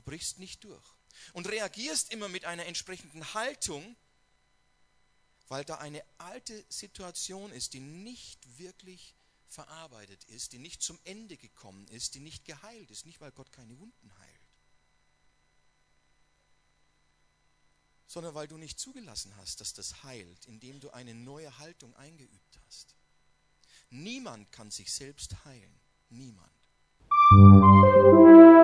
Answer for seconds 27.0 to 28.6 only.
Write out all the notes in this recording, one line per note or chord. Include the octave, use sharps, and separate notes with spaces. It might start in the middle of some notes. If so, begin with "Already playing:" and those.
D6
G2
C6
C5
G3
E4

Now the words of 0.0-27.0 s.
brichst nicht durch. Und reagierst immer mit einer entsprechenden Haltung, weil da eine alte Situation ist, die nicht wirklich verarbeitet ist, die nicht zum Ende gekommen ist, die nicht geheilt ist, nicht weil Gott keine Wunden heilt, sondern weil du nicht zugelassen hast, dass das heilt, indem du eine neue Haltung eingeübt hast. Niemand kann sich selbst heilen, niemand.